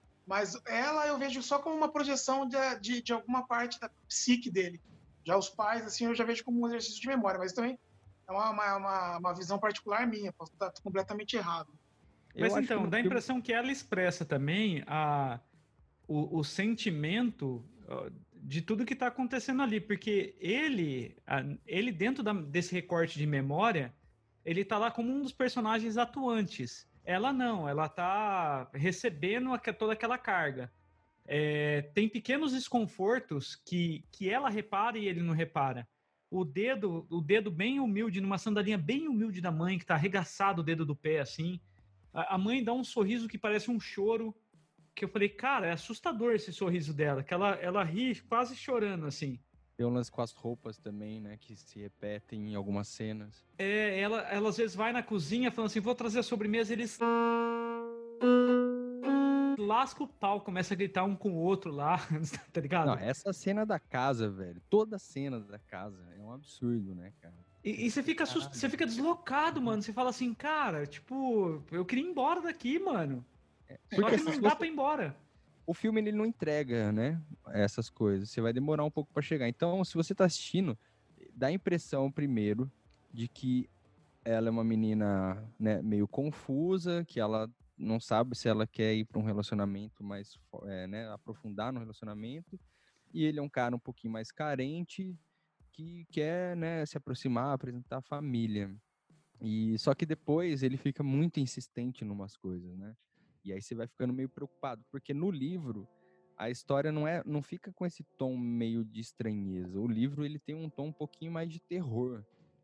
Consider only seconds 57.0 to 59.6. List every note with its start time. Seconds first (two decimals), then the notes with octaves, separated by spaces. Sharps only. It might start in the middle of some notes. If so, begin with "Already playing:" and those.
Already playing: A#3
58.21 B3
59.03 C#4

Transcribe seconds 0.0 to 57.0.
Mas ela eu vejo só como uma projeção de, de, de, alguma parte da psique dele. Já os pais, assim, eu já vejo como um exercício de memória, mas também é uma, uma, uma visão particular minha, posso estar completamente errado. Mas então, dá a impressão que ela expressa também a, o, o sentimento de tudo que está acontecendo ali, porque ele, ele dentro da, desse recorte de memória, ele está lá como um dos personagens atuantes. Ela não, ela está recebendo toda aquela carga. É, tem pequenos desconfortos que, que ela repara e ele não repara. O dedo, o dedo bem humilde, numa sandalinha bem humilde da mãe, que está arregaçado o dedo do pé assim. A, a mãe dá um sorriso que parece um choro que eu falei, cara, é assustador esse sorriso dela, que ela, ela ri quase chorando, assim. Tem um lance com as roupas também, né, que se repetem em algumas cenas. É, ela, ela às vezes vai na cozinha falando assim, vou trazer a sobremesa, eles